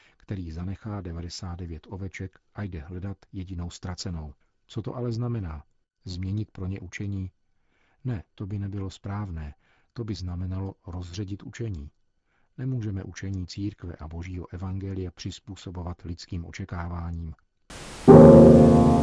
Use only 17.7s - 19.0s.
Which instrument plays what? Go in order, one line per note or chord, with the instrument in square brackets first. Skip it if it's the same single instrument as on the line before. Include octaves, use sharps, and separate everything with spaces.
[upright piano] F1 D#2 D3 F3 G4